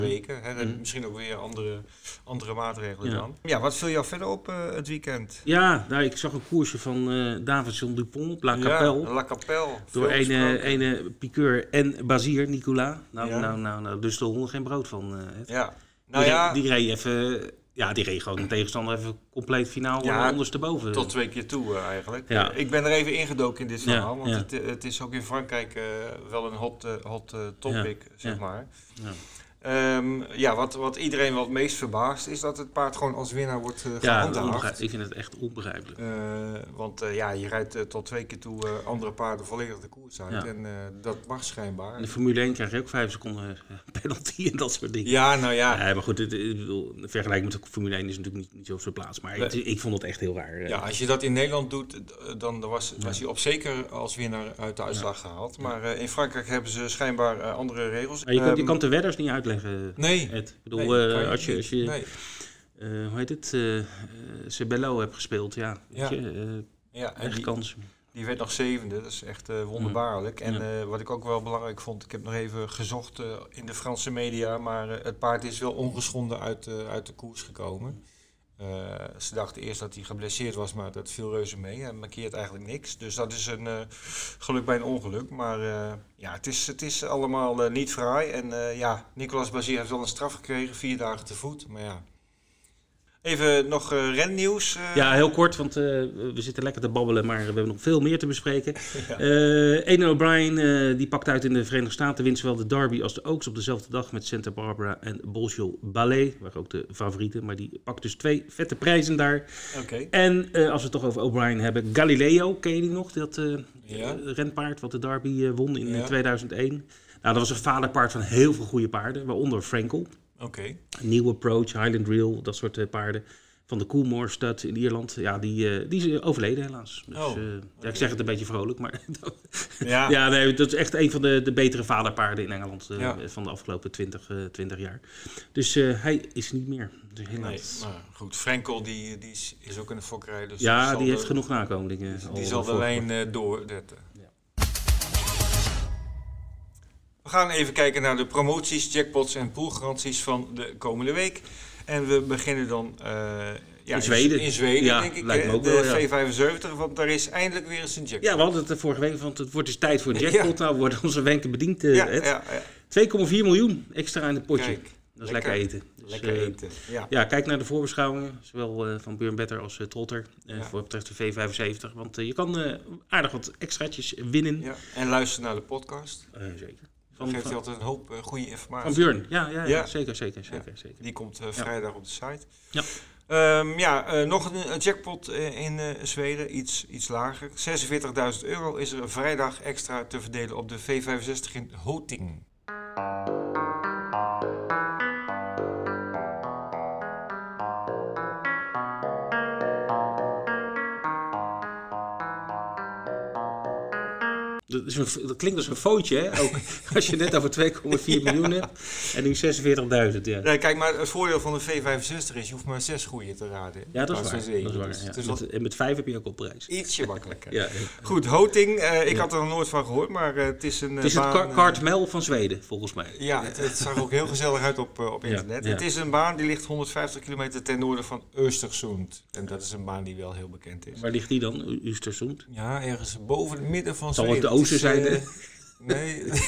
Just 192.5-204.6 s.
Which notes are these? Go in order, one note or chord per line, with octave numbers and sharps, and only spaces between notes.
G#3
G2
G1
D#3
G3
G#2
G#1
E3
B3
G2
G1
G3
E2
B2
E2
G#3
G3
G#2
A#1
E3
C#4
B2
C#2
A#3
B1
A#2
B1
A#3
C#4
D#3
G#2
G#3
G#2
E3
G#2
G3
B1
A#2
B1
G#3
A#3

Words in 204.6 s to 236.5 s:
Dat, is een, dat klinkt als een foutje, hè? Ook als je net over 2,4 miljoen hebt en nu 46.000. Ja. Nee, kijk, maar het voordeel van de V65 is, je hoeft maar zes goede te raden. Ja, dat is waar. Dat is waar ja. dus met, en met vijf heb je ook op prijs. Ietsje makkelijker. ja, Goed, Hoting, uh, ik had er nog nooit van gehoord, maar uh, het is een Het is baan, het Kartmel van Zweden, volgens mij. Ja, het, het zag ook heel gezellig uit op, op internet. Het is een baan die ligt 150 kilometer ten noorden van Östersund. En dat is een baan die wel heel bekend is. Waar ligt die dan, Östersund? Ja, ergens boven het midden van Zweden. Zal hè? Nee,